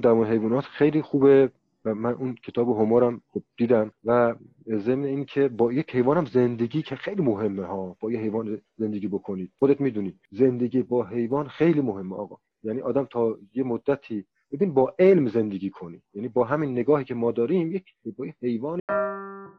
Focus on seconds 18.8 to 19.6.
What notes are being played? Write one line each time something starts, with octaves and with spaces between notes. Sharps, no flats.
G3 D#5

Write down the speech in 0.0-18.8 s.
در مورد حیوانات خیلی خوبه و من اون کتاب همارم خب دیدم و ضمن این که با یک حیوانم زندگی که خیلی مهمه ها با یه حیوان زندگی بکنید. خودت می‌دونی زندگی با حیوان خیلی مهمه آقا. یعنی آدم تا یه مدتی ببین با علم زندگی کنی. یعنی با همین نگاهی که ما داریم یک با حیوان